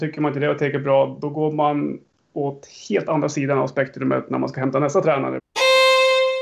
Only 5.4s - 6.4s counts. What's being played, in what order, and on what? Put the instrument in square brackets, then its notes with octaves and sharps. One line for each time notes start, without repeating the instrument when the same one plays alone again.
[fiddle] C5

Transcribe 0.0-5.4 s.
tycker man inte det var tillräckligt bra. Då går man åt helt andra sidan av spektrumet när man ska hämta nästa tränare.